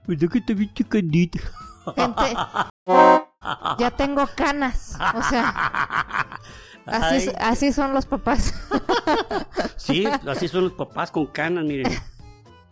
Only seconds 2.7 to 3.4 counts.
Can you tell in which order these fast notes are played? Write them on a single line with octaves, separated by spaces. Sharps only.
F#3 C4 D#4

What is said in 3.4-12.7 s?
ya tengo canas. O sea, así, así son los papás. Sí, así son los papás con canas, miren.